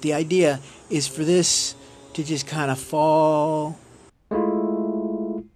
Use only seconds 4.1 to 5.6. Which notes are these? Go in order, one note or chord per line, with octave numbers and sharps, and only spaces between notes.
G#3 A3 E4 F4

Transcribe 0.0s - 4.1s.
The idea is for this to just kind of fall